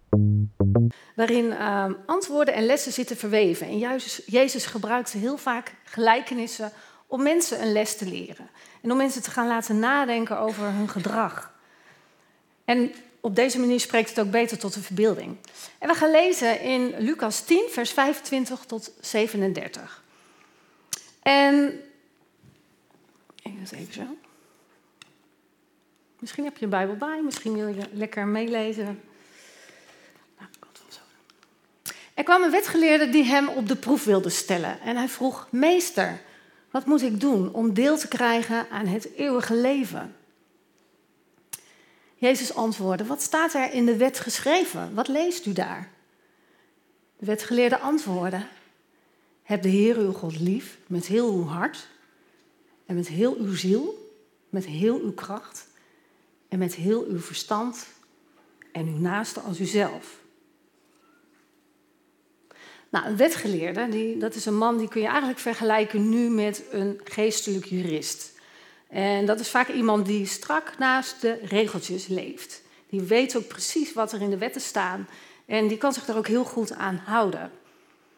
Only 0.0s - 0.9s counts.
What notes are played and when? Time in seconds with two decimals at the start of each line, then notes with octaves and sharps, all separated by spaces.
0.13 G#2
0.60 G2
0.75 A#2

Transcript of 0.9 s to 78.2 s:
waarin uh, antwoorden en lessen zitten verweven. En juist Jezus gebruikte heel vaak gelijkenissen om mensen een les te leren. En om mensen te gaan laten nadenken over hun gedrag. En op deze manier spreekt het ook beter tot de verbeelding. En we gaan lezen in Lucas 10, vers 25 tot 37. En. Even zo. Misschien heb je een Bijbel bij, misschien wil je lekker meelezen. Nou, er kwam een wetgeleerde die hem op de proef wilde stellen. En hij vroeg: Meester, wat moet ik doen om deel te krijgen aan het eeuwige leven? Jezus antwoordde: Wat staat er in de wet geschreven? Wat leest u daar? De wetgeleerde antwoordde: Heb de Heer uw God lief met heel uw hart en met heel uw ziel, met heel uw kracht en met heel uw verstand en uw naaste als uzelf. Nou, een wetgeleerde, die, dat is een man die kun je eigenlijk vergelijken nu met een geestelijk jurist. En dat is vaak iemand die strak naast de regeltjes leeft. Die weet ook precies wat er in de wetten staan en die kan zich daar ook heel goed aan houden.